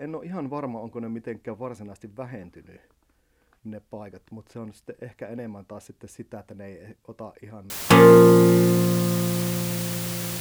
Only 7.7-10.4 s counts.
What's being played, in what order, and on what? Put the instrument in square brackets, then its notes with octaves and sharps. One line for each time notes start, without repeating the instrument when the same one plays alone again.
[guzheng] A#2 C#4 [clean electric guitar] F3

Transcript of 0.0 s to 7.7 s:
en ole ihan varma, onko ne mitenkään varsinaisesti vähentynyt ne paikat, mutta se on sitten ehkä enemmän taas sitten sitä, että ne ei ota ihan